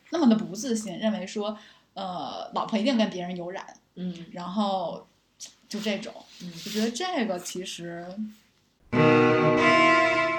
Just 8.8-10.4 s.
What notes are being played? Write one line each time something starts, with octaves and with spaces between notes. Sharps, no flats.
B2 D#3
E4 F4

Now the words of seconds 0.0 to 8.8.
那么的不自信，认为说，呃，老婆一定跟别人有染，嗯，然后就这种，嗯我觉得这个其实，